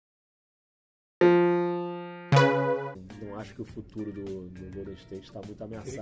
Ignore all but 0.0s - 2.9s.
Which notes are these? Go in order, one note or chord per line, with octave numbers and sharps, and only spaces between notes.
F3
C#3 B4